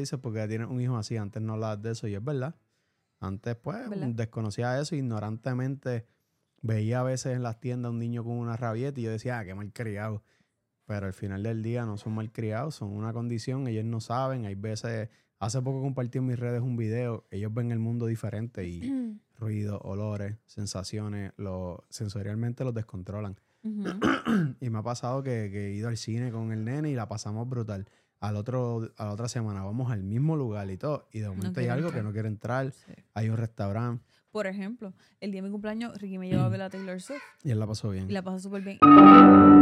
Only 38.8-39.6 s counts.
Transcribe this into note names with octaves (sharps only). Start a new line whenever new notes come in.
D3 D#6
G3 D#6
B3 E6
F#2
D3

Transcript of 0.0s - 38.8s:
dices porque tienes un hijo así, antes no hablabas de eso, y es verdad. Antes, pues, ¿Verdad? desconocía eso, ignorantemente veía a veces en las tiendas un niño con una rabieta y yo decía, ah, qué mal criado. Pero al final del día no son mal criados, son una condición, ellos no saben. Hay veces, hace poco compartí en mis redes un video, ellos ven el mundo diferente y ruidos, olores, sensaciones, lo, sensorialmente los descontrolan. y me ha pasado que, que he ido al cine con el nene y la pasamos brutal. Al otro, a la otra semana vamos al mismo lugar y todo. Y de momento hay algo entrar. que no quiere entrar. Sí. Hay un restaurante Por ejemplo, el día de mi cumpleaños, Ricky me llevó a ver a Taylor Swift y él la pasó bien. y la pasó súper bien.